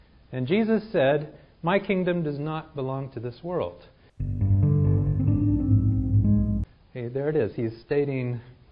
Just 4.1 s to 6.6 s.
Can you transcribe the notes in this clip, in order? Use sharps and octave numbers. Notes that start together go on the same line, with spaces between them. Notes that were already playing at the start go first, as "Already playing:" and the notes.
G1
G2
D3
G1
G1
C4
G#2 D4
A#1
C4
G#2
A#1 C4
G#2
G#3
A#1